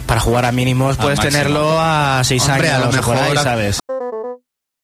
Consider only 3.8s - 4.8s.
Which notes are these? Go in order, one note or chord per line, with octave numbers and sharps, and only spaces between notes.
C4
B3
A3
B3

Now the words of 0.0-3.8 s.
Para jugar a mínimos puedes máximo. tenerlo a seis Hombre, años a lo o mejor ahí, ¿sabes?